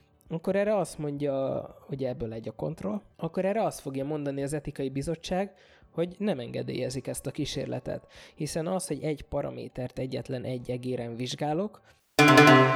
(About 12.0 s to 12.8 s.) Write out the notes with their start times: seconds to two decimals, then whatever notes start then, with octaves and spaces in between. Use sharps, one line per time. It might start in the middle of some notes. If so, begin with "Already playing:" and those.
12.19 D3
12.28 C3
12.37 D3
12.47 C3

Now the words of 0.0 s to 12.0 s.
akkor erre azt mondja, hogy ebből egy a kontroll, akkor erre azt fogja mondani az etikai bizottság, hogy nem engedélyezik ezt a kísérletet, hiszen az, hogy egy paramétert egyetlen egy egéren vizsgálok,